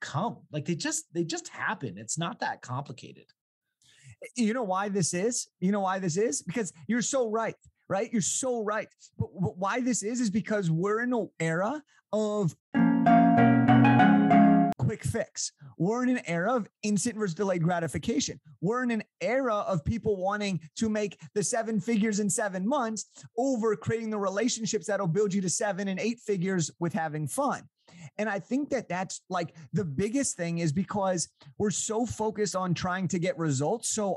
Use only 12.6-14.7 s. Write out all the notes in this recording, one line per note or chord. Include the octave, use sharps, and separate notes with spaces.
F3 A#3 C#4
F3 A#3 C#4 F5
B2 A#3 C#4
B2 A#3 C#4 F#5
G#5
F3 G#3 C#4 F#5
F3 G#3 C#4 F5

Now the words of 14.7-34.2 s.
quick fix. We're in an era of instant versus delayed gratification. We're in an era of people wanting to make the seven figures in seven months over creating the relationships that'll build you to seven and eight figures with having fun. And I think that that's like the biggest thing is because we're so focused on trying to get results. So